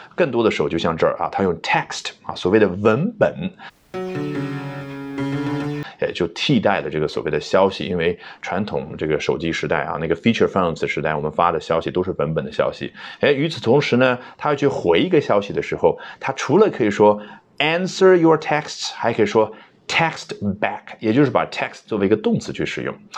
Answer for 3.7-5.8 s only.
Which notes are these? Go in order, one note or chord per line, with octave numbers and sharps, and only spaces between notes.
F#3
D3
C#3
C#3
D3
D3
D3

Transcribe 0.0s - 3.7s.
更多的时候，就像这儿啊，他用 text 啊，所谓的文本，